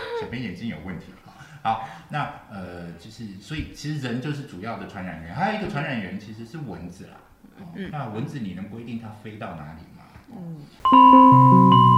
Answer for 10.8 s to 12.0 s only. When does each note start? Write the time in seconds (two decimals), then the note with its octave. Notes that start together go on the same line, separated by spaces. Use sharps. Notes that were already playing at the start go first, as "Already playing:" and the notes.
10.85 C6
10.92 C4 B5
11.13 C4
11.32 C3
11.52 F#3
11.72 B2 C6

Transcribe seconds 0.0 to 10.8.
小编眼睛有问题哈。好，那呃，就是所以其实人就是主要的传染源，还有一个传染源其实是蚊子啦。哦那蚊子你能规定它飞到哪里吗？嗯，